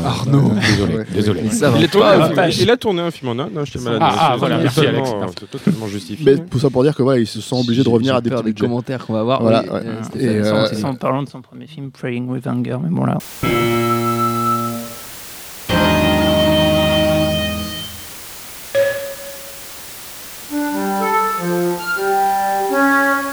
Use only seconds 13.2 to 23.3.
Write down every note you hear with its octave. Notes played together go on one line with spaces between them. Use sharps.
A#2 E6
E2 G#2 D#3 F#3 D4 C5 D#5
C#5
D4
G3
A4
F3
F6
G3
C#4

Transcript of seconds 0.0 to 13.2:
Arnaud. Euh, Désolé. Ouais. va Il, a tourné un film- il a tourné un film en Inde, hein, malade. Ah, ah, voilà, merci, Alex. euh, c'est totalement justifié. mais tout ça pour dire que voilà, il se sent obligé de revenir à des petits commentaires qu'on va avoir. Voilà, euh, euh, En parlant de son premier film, Praying with Anger, mais bon là,